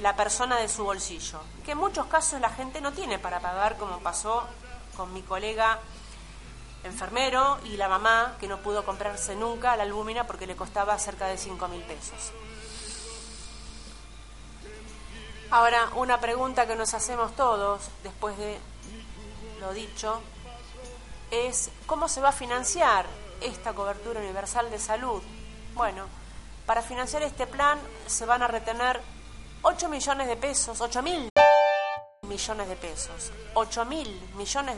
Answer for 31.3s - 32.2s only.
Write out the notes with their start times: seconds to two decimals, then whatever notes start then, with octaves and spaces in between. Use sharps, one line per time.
31.37 D5 G5 A5